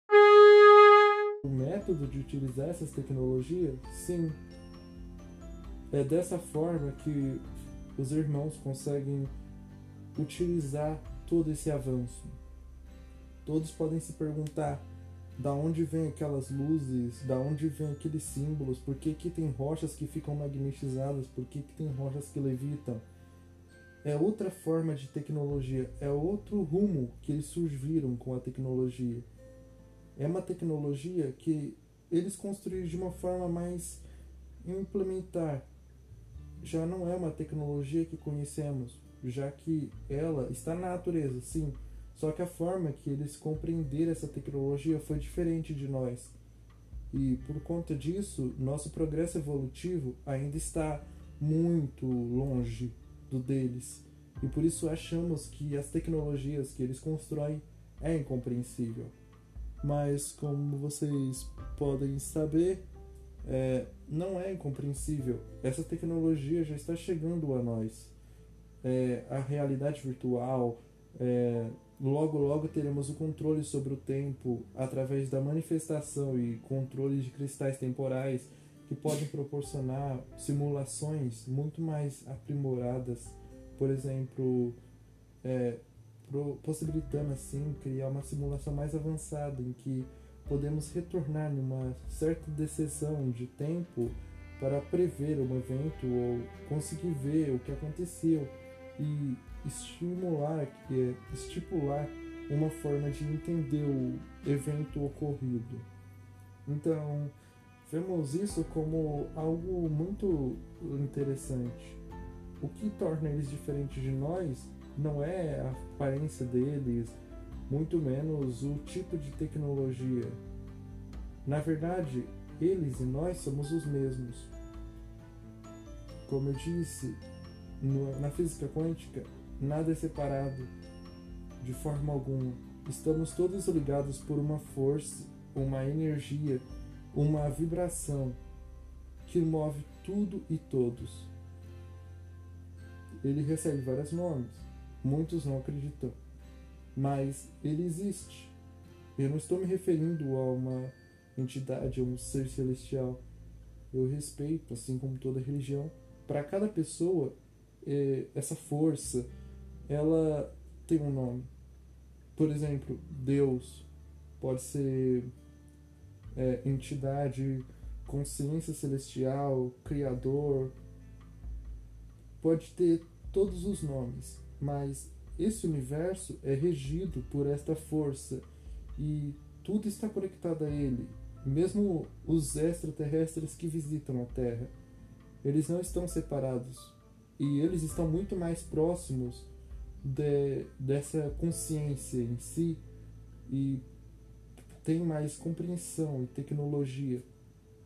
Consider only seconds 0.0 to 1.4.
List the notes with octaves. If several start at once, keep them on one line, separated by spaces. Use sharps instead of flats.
G#4